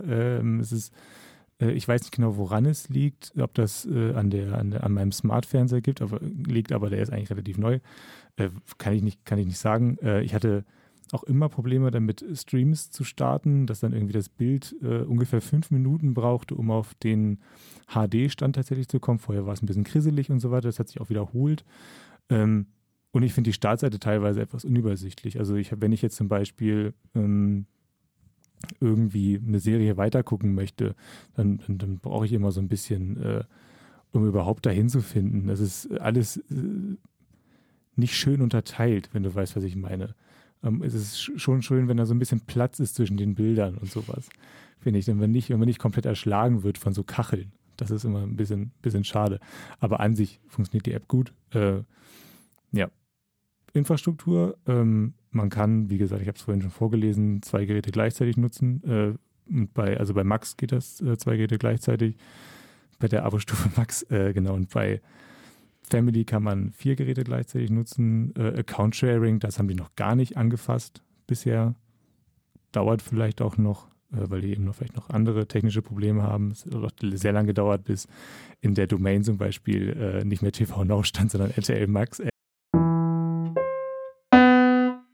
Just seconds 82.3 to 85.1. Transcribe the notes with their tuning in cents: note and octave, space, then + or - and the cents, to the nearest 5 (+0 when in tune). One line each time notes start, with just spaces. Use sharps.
E3 +0
C5 +20
B3 +25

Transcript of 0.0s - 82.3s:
Ähm, es ist, äh, ich weiß nicht genau, woran es liegt, ob das äh, an der, an der, an meinem Smart-Fernseher gibt, aber liegt, aber der ist eigentlich relativ neu. Äh, kann ich nicht, kann ich nicht sagen. Äh, ich hatte auch immer Probleme damit, Streams zu starten, dass dann irgendwie das Bild äh, ungefähr fünf Minuten brauchte, um auf den HD-Stand tatsächlich zu kommen. Vorher war es ein bisschen krisselig und so weiter. Das hat sich auch wiederholt. Ähm, und ich finde die Startseite teilweise etwas unübersichtlich. Also ich habe, wenn ich jetzt zum Beispiel ähm, irgendwie eine Serie weitergucken möchte, dann, dann, dann brauche ich immer so ein bisschen, äh, um überhaupt dahin zu finden. Das ist alles äh, nicht schön unterteilt, wenn du weißt, was ich meine. Ähm, es ist schon schön, wenn da so ein bisschen Platz ist zwischen den Bildern und sowas, finde ich. Denn wenn nicht, wenn man nicht komplett erschlagen wird von so Kacheln, das ist immer ein bisschen, bisschen schade. Aber an sich funktioniert die App gut. Äh, ja. Infrastruktur, ähm, man kann, wie gesagt, ich habe es vorhin schon vorgelesen, zwei Geräte gleichzeitig nutzen. Äh, und bei, also bei Max geht das äh, zwei Geräte gleichzeitig. Bei der Abo-Stufe Max, äh, genau, und bei Family kann man vier Geräte gleichzeitig nutzen. Äh, Account Sharing, das haben die noch gar nicht angefasst bisher. Dauert vielleicht auch noch, äh, weil die eben noch vielleicht noch andere technische Probleme haben. Es hat auch sehr lange gedauert, bis in der Domain zum Beispiel äh, nicht mehr TV Now stand, sondern RTL Max, äh,